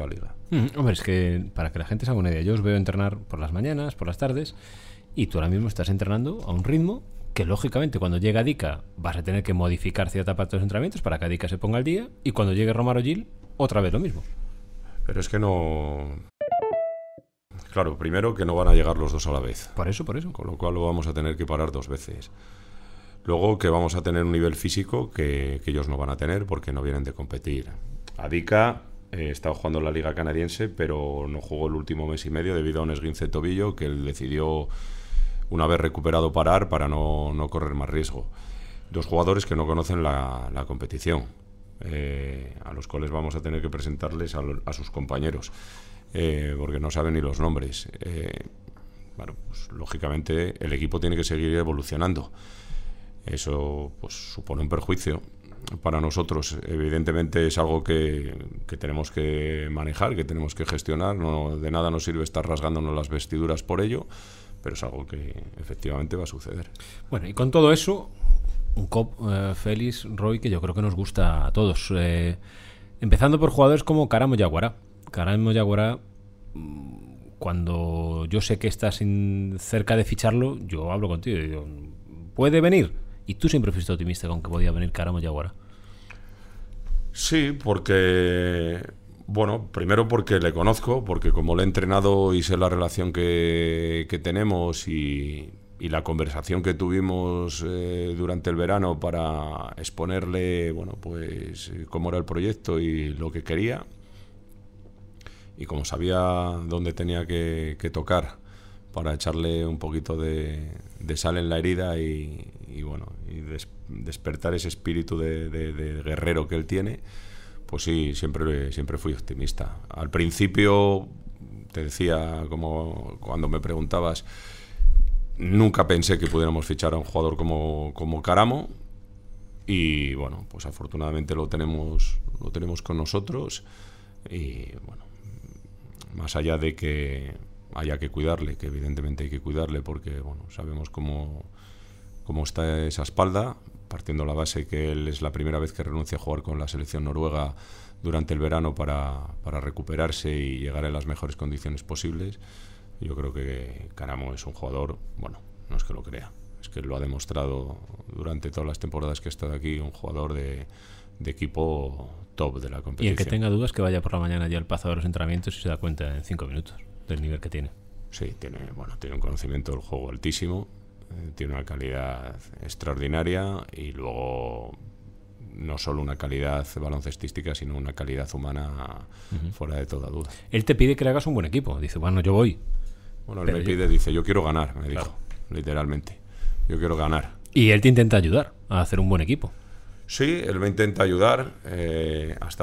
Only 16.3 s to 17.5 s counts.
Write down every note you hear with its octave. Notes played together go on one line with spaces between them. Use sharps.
D5
F5
A4
E5